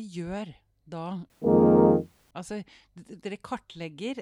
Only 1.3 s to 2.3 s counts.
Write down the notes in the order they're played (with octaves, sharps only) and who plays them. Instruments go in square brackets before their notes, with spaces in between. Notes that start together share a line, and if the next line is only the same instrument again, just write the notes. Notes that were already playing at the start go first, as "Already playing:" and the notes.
[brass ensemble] F2 D#3 G#3 A#3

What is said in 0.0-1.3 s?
gjør da?